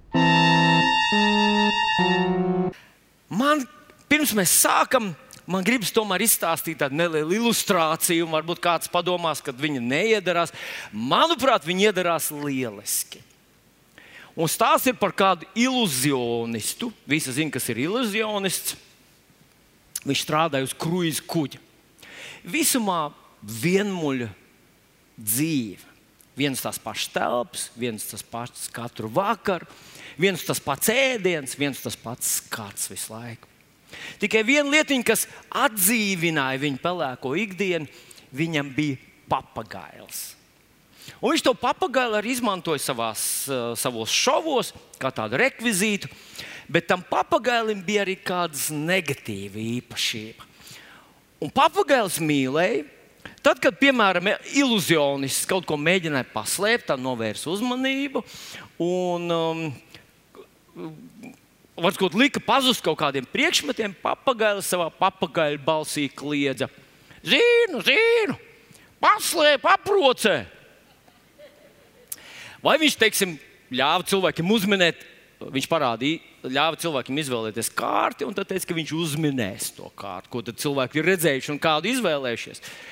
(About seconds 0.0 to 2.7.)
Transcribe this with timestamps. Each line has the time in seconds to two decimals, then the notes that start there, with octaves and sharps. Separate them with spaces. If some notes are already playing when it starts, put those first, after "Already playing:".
0.14 E3 C4 A5 A#5
1.12 G#3
1.98 F3 F#3